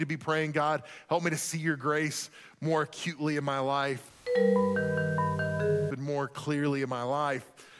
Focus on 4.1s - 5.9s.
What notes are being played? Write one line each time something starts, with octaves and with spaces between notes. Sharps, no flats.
B4
G3 A#4
G2
D#3
D#3
G2
D#3
D3 G#4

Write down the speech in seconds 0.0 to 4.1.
to be praying, God, help me to see your grace more acutely in my life